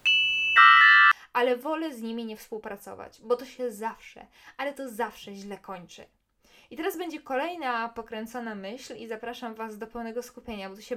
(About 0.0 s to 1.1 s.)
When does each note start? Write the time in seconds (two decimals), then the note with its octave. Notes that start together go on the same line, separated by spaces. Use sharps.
0.06 E7 F#7
0.56 D6 E6 F6 G6 A#6 B6
0.77 A6 B6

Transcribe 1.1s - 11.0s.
ale wolę z nimi nie współpracować, bo to się zawsze, ale to zawsze źle kończy. I teraz będzie kolejna pokręcona myśl i zapraszam Was do pełnego skupienia, bo tu się